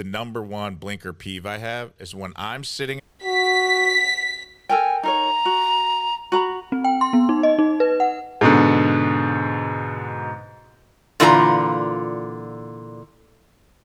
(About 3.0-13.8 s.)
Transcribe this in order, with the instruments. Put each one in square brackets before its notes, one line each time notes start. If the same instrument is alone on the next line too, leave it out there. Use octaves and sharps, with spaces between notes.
[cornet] F#4 [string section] B6
[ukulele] A4 A#4 G5 [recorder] G#5
[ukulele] D#4 A#4 C#5 [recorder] A#5
[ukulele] F#4
F#4 A#5 B5
[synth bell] C4
G5
C6
B3
D#4
D#5
D#4
B4
F#5
[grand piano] G#2 B2 D3
[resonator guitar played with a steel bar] A#2 D3 E3 F4 A#4 A#5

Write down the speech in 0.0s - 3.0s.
number one blinker peeve I have is when I'm sitting